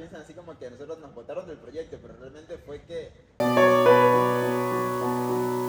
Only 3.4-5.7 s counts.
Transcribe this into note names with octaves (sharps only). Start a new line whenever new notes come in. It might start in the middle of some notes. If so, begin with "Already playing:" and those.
Already playing: B2 D5
F#3 C#5
B2 B4
F#3
B2
F#3
B2
F#3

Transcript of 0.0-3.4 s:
piensan así como que nosotros nos votaron del proyecto, pero realmente fue que